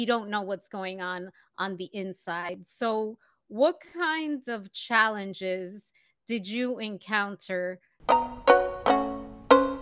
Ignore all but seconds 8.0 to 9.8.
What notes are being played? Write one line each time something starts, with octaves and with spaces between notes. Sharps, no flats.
B3 D#5 A#5
F#4 B4 C#5
A3 C#4 F#4
C#4 B4 C5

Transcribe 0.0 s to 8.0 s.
don't know what's going on on the inside. So, what kinds of challenges did you encounter